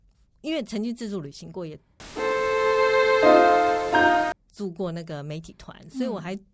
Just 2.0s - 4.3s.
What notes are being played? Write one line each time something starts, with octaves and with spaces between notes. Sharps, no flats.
A4 C5
D#4 F4
D#4 F4 A#5 G6